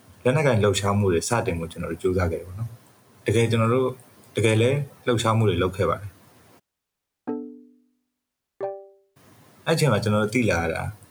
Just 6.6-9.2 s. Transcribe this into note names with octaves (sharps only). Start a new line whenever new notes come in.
B3 D4 A4
G4 D5 G5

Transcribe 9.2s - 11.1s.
အဲ့အချိန်မှာကျွန်တော်တို့သိလာရတာ